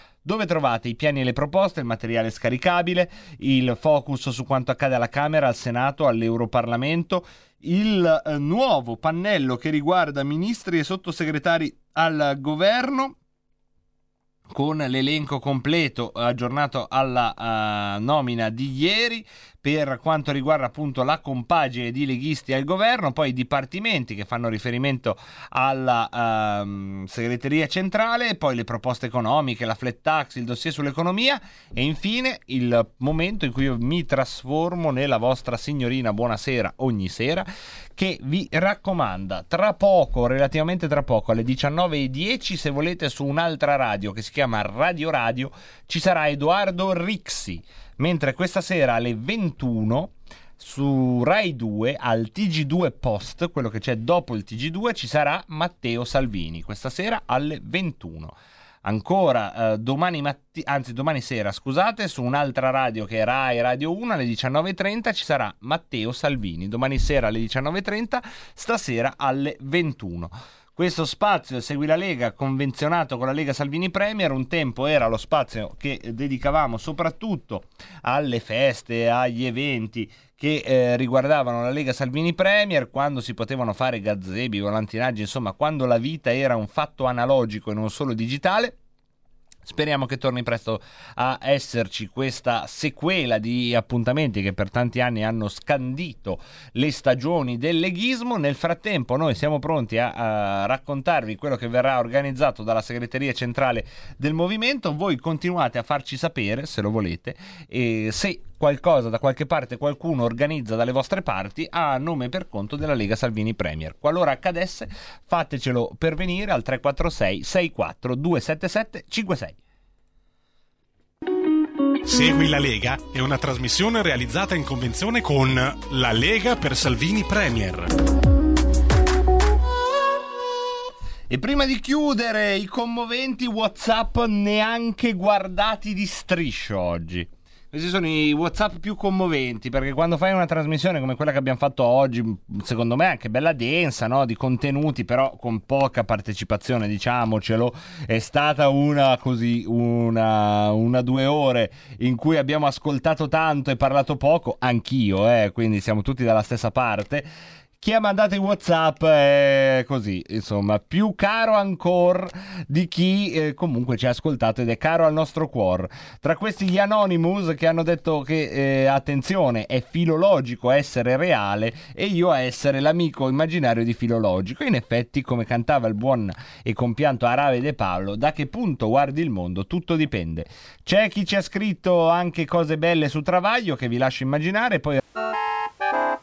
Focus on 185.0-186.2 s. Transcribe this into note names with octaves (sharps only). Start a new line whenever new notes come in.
A3 F#4 E6 F6
A4 G#5 A#5 C6
G4 D5 G5 G#5
C4 D4 E4 G#4 C5